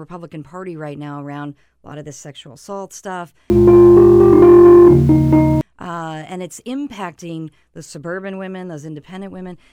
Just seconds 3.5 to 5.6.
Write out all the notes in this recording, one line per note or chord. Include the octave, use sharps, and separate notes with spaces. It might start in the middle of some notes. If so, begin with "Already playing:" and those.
Already playing: C2 A#2 G#3 F4
F4
G4
G4
D#4
F4
F4
D#2 C#3 F3 A#3 D#4
D#4
D#4